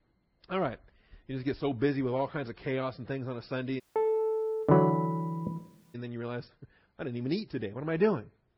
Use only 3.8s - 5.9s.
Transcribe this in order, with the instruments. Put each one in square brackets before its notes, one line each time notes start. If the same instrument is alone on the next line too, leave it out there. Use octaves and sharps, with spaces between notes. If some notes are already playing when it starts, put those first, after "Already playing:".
[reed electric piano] A4
[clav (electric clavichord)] D3 F#3 [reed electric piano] E3 B5